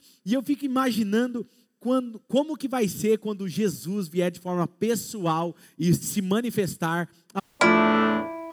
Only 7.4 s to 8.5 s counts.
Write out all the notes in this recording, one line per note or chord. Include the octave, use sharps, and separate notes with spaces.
E2 A2 F3 A3 D4 E4 D5 F6